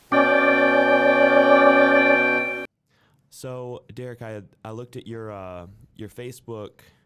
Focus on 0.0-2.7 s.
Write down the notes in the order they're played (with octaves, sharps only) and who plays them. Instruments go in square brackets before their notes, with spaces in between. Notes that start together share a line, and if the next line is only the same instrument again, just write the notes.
[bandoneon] B2 G5 [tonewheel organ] C#4 D5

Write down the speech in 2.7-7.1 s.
So, Derek, I I looked at your uh, your Facebook,